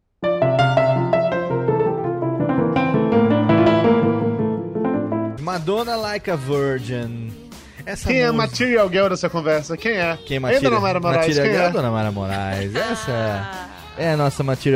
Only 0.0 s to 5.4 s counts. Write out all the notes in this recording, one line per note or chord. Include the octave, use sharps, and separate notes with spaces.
F3 D5
C3 E5
C3 F5
C3 E5
F3
F3 E5
F3 C5
C3 A#4
E3 A4
A4
E3 G4
G4
C3 F4
C3 E4
E3 D4
C4
E3 A#3
E3 C4
E3 A3
A2 A#3
A2 D4
E3 E4
F4
A2 E4
A2 A#3
E3 A#3
E3 A#3
E3 A3
F3
F3 A3
C4
A2 D4
A2 E4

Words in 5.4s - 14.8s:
Madonna Like a Virgin. Essa Quem é música- Material Girl dessa conversa? Quem é? Quem é Ainda não era Moraes, Matilha quem Girl, é? Dona Mara Moraes. Essa é a nossa Matilha.